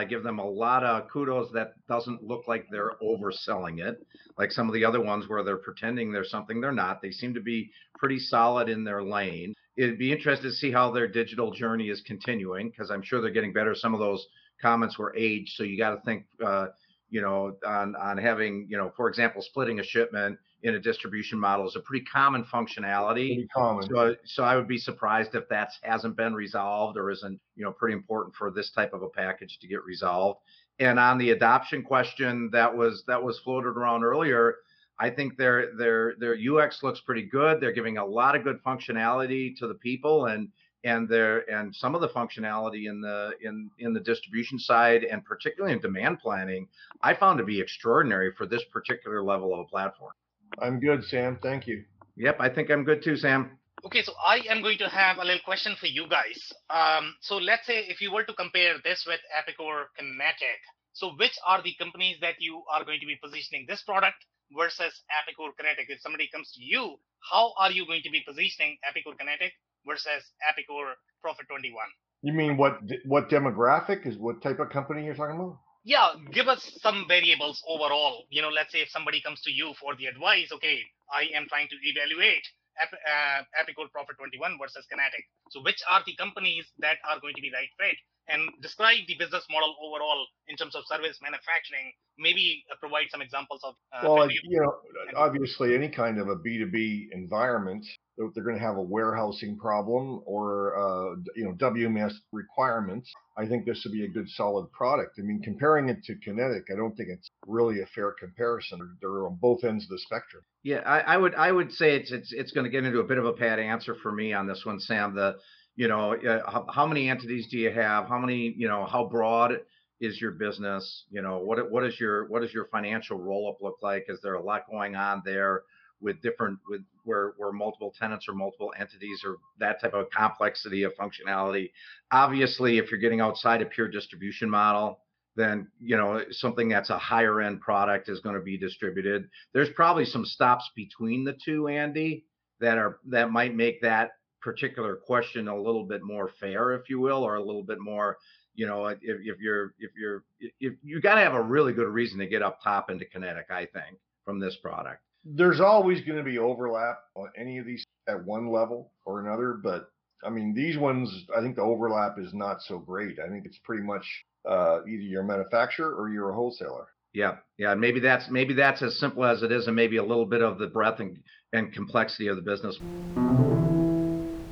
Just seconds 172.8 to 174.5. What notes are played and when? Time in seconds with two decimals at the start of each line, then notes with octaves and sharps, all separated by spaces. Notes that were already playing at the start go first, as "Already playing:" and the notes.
Already playing: F3
173.16 B2
173.28 C3
173.39 D3
173.51 E3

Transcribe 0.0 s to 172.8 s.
I give them a lot of kudos. That doesn't look like they're overselling it, like some of the other ones where they're pretending they're something they're not. They seem to be pretty solid in their lane. It'd be interesting to see how their digital journey is continuing because I'm sure they're getting better. Some of those comments were aged, so you got to think. Uh, you know, on on having, you know, for example, splitting a shipment in a distribution model is a pretty common functionality. Pretty common. So, so I would be surprised if that hasn't been resolved or isn't, you know, pretty important for this type of a package to get resolved. And on the adoption question that was that was floated around earlier, I think their their their UX looks pretty good. They're giving a lot of good functionality to the people and and their and some of the functionality in the in in the distribution side and particularly in demand planning, I found to be extraordinary for this particular level of a platform. I'm good, Sam. Thank you. Yep, I think I'm good too, Sam. Okay, so I am going to have a little question for you guys. Um, so let's say if you were to compare this with Epicor Kinetic, so which are the companies that you are going to be positioning this product versus Epicor Kinetic? If somebody comes to you, how are you going to be positioning Epicor Kinetic versus Epicor Prophet 21? You mean what what demographic is what type of company you're talking about? Yeah, give us some variables overall. You know, let's say if somebody comes to you for the advice, okay, I am trying to evaluate Ep- uh, Epicor Prophet 21 versus Kinetic. So which are the companies that are going to be right fit and describe the business model overall in terms of service manufacturing. Maybe uh, provide some examples of. Uh, well, you know, obviously, any kind of a B two B environment, they're going to have a warehousing problem or uh, you know WMS requirements. I think this would be a good solid product. I mean, comparing it to Kinetic, I don't think it's really a fair comparison. They're on both ends of the spectrum. Yeah, I, I would I would say it's it's it's going to get into a bit of a bad answer for me on this one, Sam. The you know uh, how, how many entities do you have? How many you know how broad is your business? You know what what is your what does your financial roll up look like? Is there a lot going on there? with different with where where multiple tenants or multiple entities or that type of complexity of functionality. Obviously, if you're getting outside a pure distribution model, then you know something that's a higher end product is going to be distributed. There's probably some stops between the two, Andy, that are that might make that particular question a little bit more fair, if you will, or a little bit more you know if, if you're if you're if you got to have a really good reason to get up top into kinetic i think from this product there's always going to be overlap on any of these at one level or another, but I mean, these ones, I think the overlap is not so great. I think it's pretty much uh, either you're a manufacturer or you're a wholesaler. Yeah, yeah. Maybe that's maybe that's as simple as it is, and maybe a little bit of the breadth and, and complexity of the business